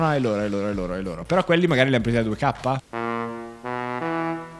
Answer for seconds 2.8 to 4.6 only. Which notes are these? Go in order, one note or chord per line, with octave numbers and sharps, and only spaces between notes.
A#2
B2
E3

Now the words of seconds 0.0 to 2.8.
no, è loro, è loro, è loro, è loro. Però quelli magari li hanno presi da 2K?